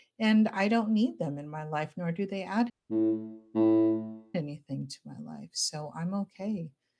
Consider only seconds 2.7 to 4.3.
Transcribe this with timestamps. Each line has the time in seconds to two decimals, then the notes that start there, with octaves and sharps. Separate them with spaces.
2.90 A2
3.55 A2